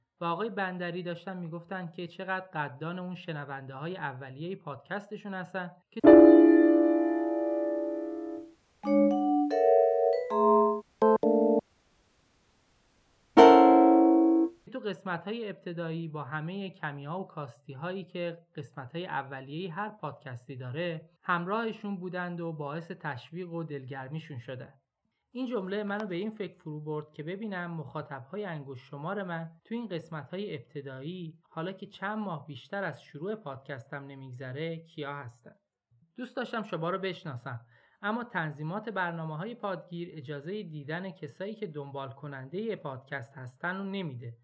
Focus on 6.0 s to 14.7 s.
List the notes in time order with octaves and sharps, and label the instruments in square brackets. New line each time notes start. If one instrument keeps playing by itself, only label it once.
[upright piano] D4 E4 F4 G#4 D5
[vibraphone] G#3 D4 C#5
D4 F#5
A4 A#4 C#5 E5 F#5
B4
A3 G#4 E5 A#5 C6
[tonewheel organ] A3 A4 C5
A3 A#3 D4
[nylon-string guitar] C#4 E4 A4 A#4 C5 F#5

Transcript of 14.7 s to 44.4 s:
تو قسمت های ابتدایی با همه کمی ها و کاستی هایی که قسمت های اولیه هر پادکستی داره همراهشون بودند و باعث تشویق و دلگرمیشون شده. این جمله منو به این فکر فرو برد که ببینم مخاطب های انگوش شمار من تو این قسمت های ابتدایی حالا که چند ماه بیشتر از شروع پادکستم نمیگذره کیا هستن. دوست داشتم شما رو بشناسم اما تنظیمات برنامه های پادگیر اجازه دیدن کسایی که دنبال کننده پادکست هستن رو نمیده